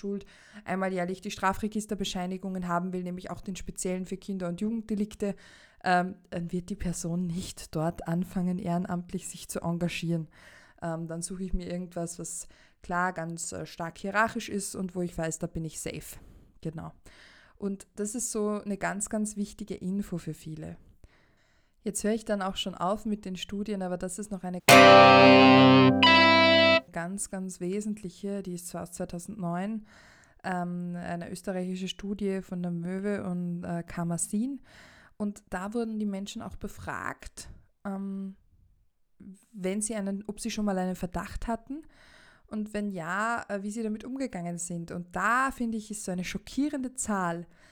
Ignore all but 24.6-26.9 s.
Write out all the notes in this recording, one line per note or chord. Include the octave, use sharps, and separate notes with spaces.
G2 C3 C4 D5
E5 B5